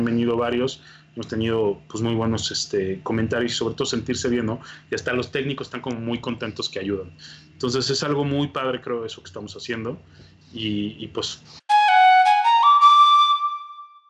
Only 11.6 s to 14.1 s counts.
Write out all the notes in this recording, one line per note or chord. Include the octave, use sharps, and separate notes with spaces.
G#5
F#5
G#5
A#5
D6
D6